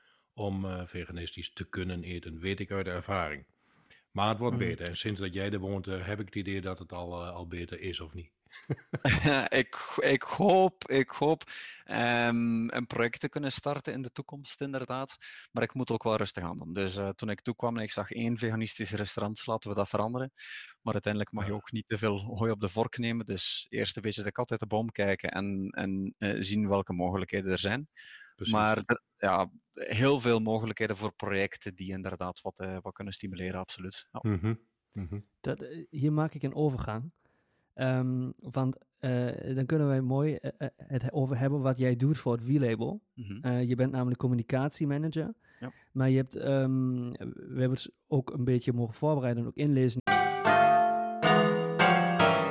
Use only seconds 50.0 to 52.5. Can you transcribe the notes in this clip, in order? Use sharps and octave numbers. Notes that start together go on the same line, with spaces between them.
G4 F#5
A3 F4 D#5
E3 G#3 B3 A#5
F3 G3 C5 C#5 F5 F#5
E3 G3 C#4 A#4 D#5 E5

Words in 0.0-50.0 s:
om uh, veganistisch te kunnen eten, weet ik uit ervaring. Maar het wordt mm. beter. En sinds dat jij er woont, uh, heb ik het idee dat het al, al beter is of niet. ik, ik hoop, ik hoop um, een project te kunnen starten in de toekomst, inderdaad. Maar ik moet ook wel rustig aan doen. Dus uh, toen ik toekwam en ik zag één veganistisch restaurant, laten we dat veranderen. Maar uiteindelijk mag je ook niet te veel hooi op de vork nemen. Dus eerst een beetje de kat uit de boom kijken en, en uh, zien welke mogelijkheden er zijn. Precies. Maar ja, heel veel mogelijkheden voor projecten die inderdaad wat, uh, wat kunnen stimuleren, absoluut. Ja. Mm -hmm. Mm -hmm. Dat, hier maak ik een overgang. Um, want uh, dan kunnen wij mooi uh, het over hebben wat jij doet voor het V-label. Mm -hmm. je bent namelijk communicatiemanager. Ja. Maar je hebt, um, we hebben het ook een beetje mogen voorbereiden en ook inlezen.